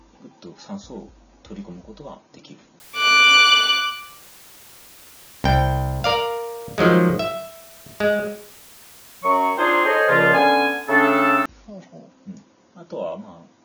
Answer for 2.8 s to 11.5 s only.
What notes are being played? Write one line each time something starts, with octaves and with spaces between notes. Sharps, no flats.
D6 F#6
C2 G5
A#4 D5 F5
D#3 F3 F#3 G#3
E5
G#3
F#2 F#3 C#6
C4 D4 D#4 F4 G#4 C5
G#4 A4 C5 C#5 D#5 G#5
C#2 A#2 C#3 F3 F4
D3 B3 C#4 G#5
C#3 A3 C4 D4 A4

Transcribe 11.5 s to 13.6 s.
ほうほう。ん、あとは、ま